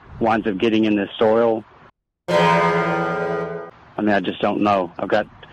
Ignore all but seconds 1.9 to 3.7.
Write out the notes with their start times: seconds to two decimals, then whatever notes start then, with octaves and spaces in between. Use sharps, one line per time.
2.28 E2 A2 F3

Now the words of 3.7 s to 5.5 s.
I mean, I just don't know. I've got